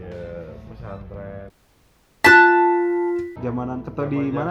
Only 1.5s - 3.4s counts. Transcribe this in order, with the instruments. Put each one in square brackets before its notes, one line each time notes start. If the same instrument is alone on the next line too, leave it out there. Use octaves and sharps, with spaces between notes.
[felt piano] F4 B6 [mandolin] A5 F#6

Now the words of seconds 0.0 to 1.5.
iya pesantren.